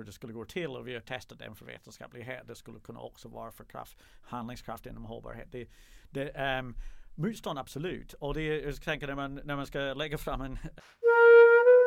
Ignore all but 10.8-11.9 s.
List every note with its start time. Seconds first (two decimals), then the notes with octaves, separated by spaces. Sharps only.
11.04 A#4
11.64 B4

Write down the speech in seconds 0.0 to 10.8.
det skulle gå till och vi har testat den för vetenskaplighet. Det skulle kunna också vara för kraft, handlingskraft inom hållbarhet. Det, det, um, motstånd absolut och det är, jag tänker när man, när man ska lägga fram en,